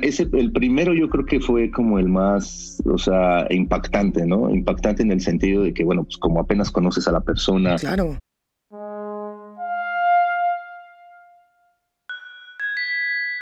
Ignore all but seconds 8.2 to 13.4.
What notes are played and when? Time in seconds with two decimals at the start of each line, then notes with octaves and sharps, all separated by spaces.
8.73 G#3
9.59 F5
12.09 F#6
12.60 G#6
12.77 B6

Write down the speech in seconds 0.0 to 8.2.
ese, el primero yo creo que fue como el más, o sea, impactante, ¿no? Impactante en el sentido de que, bueno, pues como apenas conoces a la persona, claro.